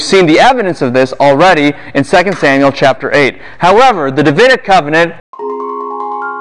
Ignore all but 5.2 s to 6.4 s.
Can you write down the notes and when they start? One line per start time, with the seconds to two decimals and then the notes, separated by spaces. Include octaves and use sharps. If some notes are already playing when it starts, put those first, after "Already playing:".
5.33 C6
5.39 C4 F4 G#4 A#5
5.50 C6
5.60 C#6
5.69 C6
5.81 A#5
5.91 G#5
6.00 C6
6.12 C#6
6.22 F6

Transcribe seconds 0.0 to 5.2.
seen the evidence of this already in 2 Samuel chapter 8. However, the Davidic covenant,